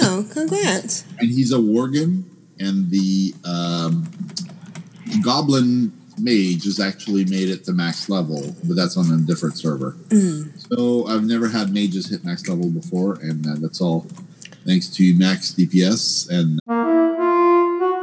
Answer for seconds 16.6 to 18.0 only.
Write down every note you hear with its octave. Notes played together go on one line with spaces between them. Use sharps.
A#3
E4
F4
F#4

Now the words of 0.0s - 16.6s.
wow. Congrats. And he's a worgen, and the um, goblin mage has actually made it to max level, but that's on a different server. Mm. So I've never had mages hit max level before, and uh, that's all thanks to Max DPS and